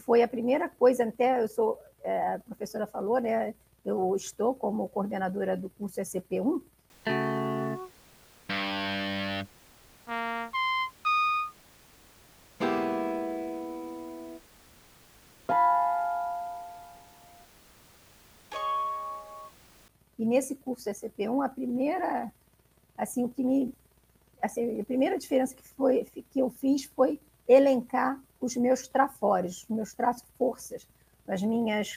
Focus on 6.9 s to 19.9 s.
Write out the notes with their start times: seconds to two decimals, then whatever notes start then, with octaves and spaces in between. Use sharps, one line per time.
7.07 C#3 A3 F#4
8.50 G2
10.08 A#3
10.54 C6
11.05 D#6
12.60 G#3 A#3 B3 E4 G4
15.49 F5 G#5 A5 B5
18.52 G#4 C#5 D#5 C#6